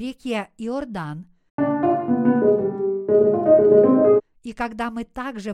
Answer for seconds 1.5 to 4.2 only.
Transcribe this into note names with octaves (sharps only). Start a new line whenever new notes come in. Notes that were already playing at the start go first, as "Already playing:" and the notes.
D4
F4
B3
B3
G#3
G3
G#3
G#3
F4
D#4
G#3
G#3
C4
D#4
G#4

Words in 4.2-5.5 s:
и когда мы также